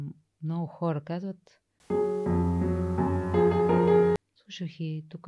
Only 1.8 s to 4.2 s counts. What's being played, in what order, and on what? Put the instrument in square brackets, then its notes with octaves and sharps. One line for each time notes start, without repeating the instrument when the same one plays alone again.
[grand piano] F#3 G#4
F2
F#3
F#2
F3 G#4
G#4
F3 A#4
G#4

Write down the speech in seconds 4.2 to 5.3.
слушах и тук